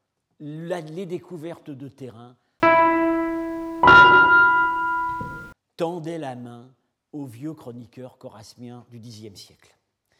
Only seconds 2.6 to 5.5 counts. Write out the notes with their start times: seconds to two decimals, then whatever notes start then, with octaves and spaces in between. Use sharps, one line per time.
2.63 E4
3.83 B5 F6